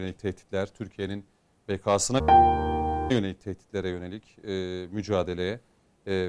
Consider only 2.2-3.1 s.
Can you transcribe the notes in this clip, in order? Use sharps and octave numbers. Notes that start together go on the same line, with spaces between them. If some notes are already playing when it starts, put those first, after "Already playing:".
Already playing: D#2
G5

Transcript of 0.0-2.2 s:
yönelik tehditler, Türkiye'nin BK'sına